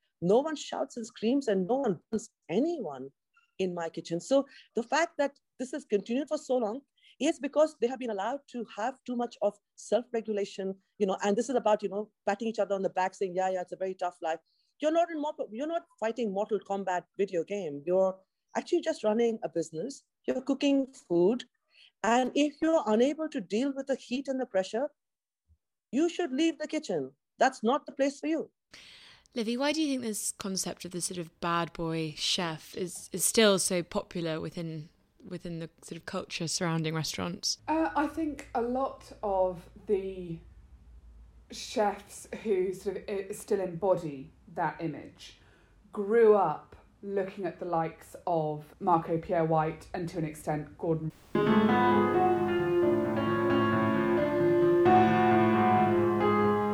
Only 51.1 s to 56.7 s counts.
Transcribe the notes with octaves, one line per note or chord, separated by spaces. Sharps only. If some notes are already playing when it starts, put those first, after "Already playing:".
G#3
G#2 A3
F3 B3
G#2 G#4
F3 F#4
F3
F4
F3
A2 D4
A2
C#4
F3
A2 C#4
A2
F3
F3 D4
F3
F3
A2 F#4
F3
A2
G#2
F3
G#2
G#2 G#4
G#2